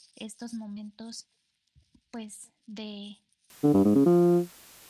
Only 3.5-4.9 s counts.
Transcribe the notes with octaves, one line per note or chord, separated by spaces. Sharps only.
D3
G2
G#2
C#3
F3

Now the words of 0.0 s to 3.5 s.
estos momentos pues de,